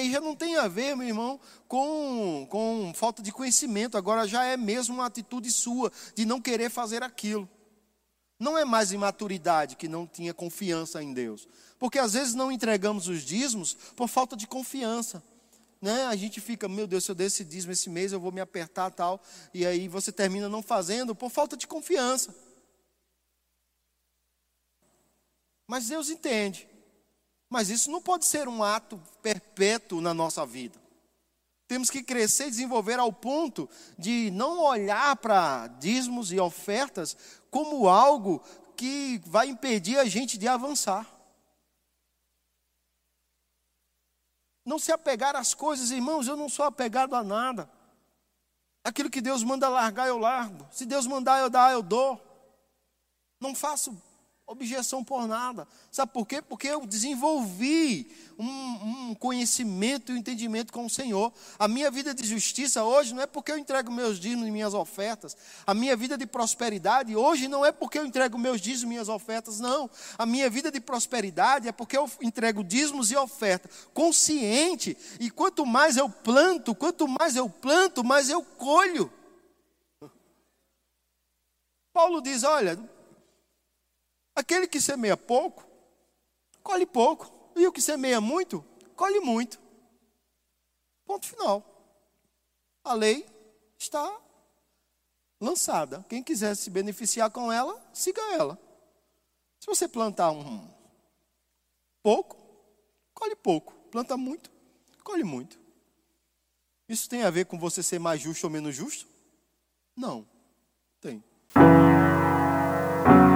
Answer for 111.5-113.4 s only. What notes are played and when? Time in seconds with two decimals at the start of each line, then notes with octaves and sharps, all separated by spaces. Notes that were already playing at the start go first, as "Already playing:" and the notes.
111.56 F#2 C#3 E3
113.05 E2 C#3 F#3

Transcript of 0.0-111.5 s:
aí já não tem a ver, meu irmão, com, com falta de conhecimento, agora já é mesmo uma atitude sua de não querer fazer aquilo. Não é mais imaturidade que não tinha confiança em Deus. Porque às vezes não entregamos os dízimos por falta de confiança. Né? A gente fica, meu Deus, se eu der esse dízimo esse mês, eu vou me apertar tal. E aí você termina não fazendo por falta de confiança. Mas Deus entende. Mas isso não pode ser um ato perpétuo na nossa vida. Temos que crescer e desenvolver ao ponto de não olhar para dízimos e ofertas como algo que vai impedir a gente de avançar. Não se apegar às coisas, irmãos, eu não sou apegado a nada. Aquilo que Deus manda largar, eu largo. Se Deus mandar eu dar, eu dou. Não faço objeção por nada. Sabe por quê? Porque eu desenvolvi um, um conhecimento e um entendimento com o Senhor. A minha vida de justiça hoje não é porque eu entrego meus dízimos e minhas ofertas. A minha vida de prosperidade hoje não é porque eu entrego meus dízimos e minhas ofertas, não. A minha vida de prosperidade é porque eu entrego dízimos e ofertas, consciente. E quanto mais eu planto, quanto mais eu planto, mais eu colho. Paulo diz: olha, Aquele que semeia pouco, colhe pouco. E o que semeia muito, colhe muito. Ponto final. A lei está lançada. Quem quiser se beneficiar com ela, siga ela. Se você plantar um pouco, colhe pouco. Planta muito, colhe muito. Isso tem a ver com você ser mais justo ou menos justo? Não. Tem.